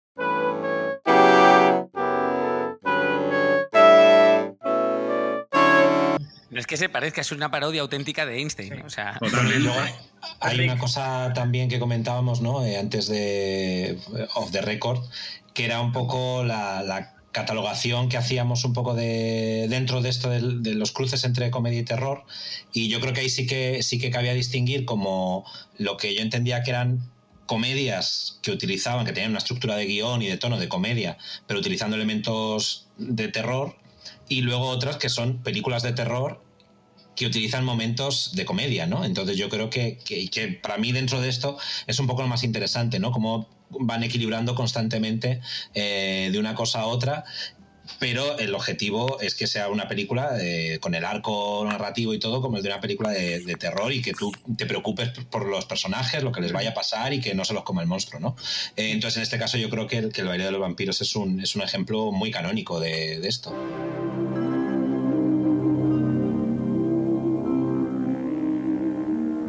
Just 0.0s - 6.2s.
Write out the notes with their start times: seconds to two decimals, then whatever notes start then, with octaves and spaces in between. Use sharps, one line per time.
0.17 G2 E3 A3 C#4 B4
0.62 C#5
1.06 C#3 F#3 B3 E4 G4
1.96 F#2 C#3 F#3 B3 E4 G4
2.40 A4
2.85 G2 D3 F#3 C#4 B4
3.29 C#5
3.74 A2 G3 D4 E5
4.63 B2 A3 C#4 E4 E5
5.09 D5
5.53 D3 F#3 C#4 E4 C#5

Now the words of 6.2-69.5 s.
No es que se parezca, es una parodia auténtica de Einstein. O sea, Totalmente. Luego hay una cosa también que comentábamos ¿no? Eh, antes de eh, Off the Record, que era un poco la, la catalogación que hacíamos un poco de dentro de esto de, los cruces entre comedia y terror. Y yo creo que ahí sí que sí que cabía distinguir como lo que yo entendía que eran comedias que utilizaban, que tenían una estructura de guion y de tono de comedia, pero utilizando elementos de terror, y luego otras que son películas de terror que utilizan momentos de comedia, ¿no? Entonces yo creo que, que- para mí dentro de esto es un poco lo más interesante, ¿no? Cómo van equilibrando constantemente eh, de una cosa a otra, pero el objetivo es que sea una película eh, con el arco narrativo y todo como el de una película de, terror y que tú te preocupes por los personajes, lo que les vaya a pasar y que no se los coma el monstruo, ¿no? Eh, entonces en este caso yo creo que el, que el baile de los vampiros es un, es un ejemplo muy canónico de esto.